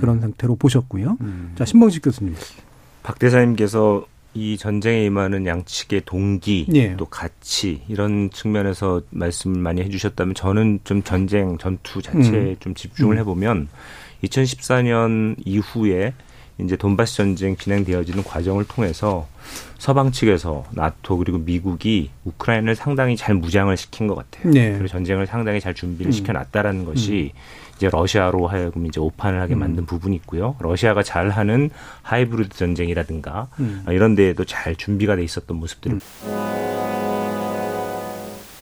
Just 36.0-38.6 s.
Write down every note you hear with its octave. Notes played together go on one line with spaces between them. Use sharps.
G#2 F3 F#3 G#3 B3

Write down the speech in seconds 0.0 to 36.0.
그런 상태로 보셨고요. 음. 자 신봉식 교수님. 박 대사님께서 이 전쟁에 임하는 양측의 동기 예. 또 가치 이런 측면에서 말씀을 많이 해주셨다면 저는 좀 전쟁 전투 자체에 음. 좀 집중을 음. 해보면 2014년 이후에 이제 돈바스 전쟁 진행되어지는 과정을 통해서 서방 측에서 나토 그리고 미국이 우크라이나를 상당히 잘 무장을 시킨 것 같아요. 네. 그리고 전쟁을 상당히 잘 준비를 음. 시켜놨다라는 것이 음. 이제 러시아로 하여금 이제 오판을 하게 음. 만든 음. 부분이 있고요. 러시아가 잘하는 하이브리드 전쟁이라든가 음. 이런 데에도 잘 준비가 돼 있었던 모습들이 음.